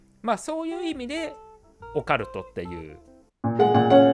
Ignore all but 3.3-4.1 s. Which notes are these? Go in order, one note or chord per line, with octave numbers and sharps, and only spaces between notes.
A#2
G#3 F#5
A#2 F#5
C#4 F#5